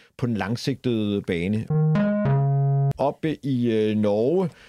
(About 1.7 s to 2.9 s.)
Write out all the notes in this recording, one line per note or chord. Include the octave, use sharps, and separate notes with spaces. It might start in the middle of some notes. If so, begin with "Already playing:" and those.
Already playing: D#3
G#3
C#3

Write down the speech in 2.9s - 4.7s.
Oppe i øh, Norge,